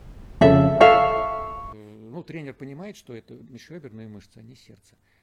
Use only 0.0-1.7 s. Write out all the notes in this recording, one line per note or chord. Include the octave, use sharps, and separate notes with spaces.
F2 C#3 A4 E5
A4 E5 F5 C#6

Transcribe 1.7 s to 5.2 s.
Ну, тренер понимает, что это межреберная мышца, а не сердце.